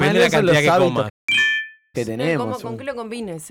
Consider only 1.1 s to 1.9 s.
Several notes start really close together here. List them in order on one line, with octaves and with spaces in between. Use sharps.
D7 G7 D#7 A6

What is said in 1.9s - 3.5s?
que tenemos. ¿cómo- ¿Con qué lo combines?